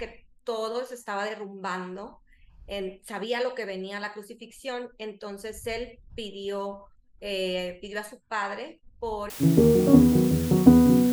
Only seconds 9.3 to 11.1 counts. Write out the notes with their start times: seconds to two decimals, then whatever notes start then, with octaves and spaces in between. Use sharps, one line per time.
9.40 C#3 E3
9.57 D#2 A#3
9.75 D#3 F#3
9.87 C#4
9.93 E2 B3
10.11 D#3 F#3
10.31 E2
10.48 D#3 F#3
10.66 E2 B3
10.85 C#3 F#3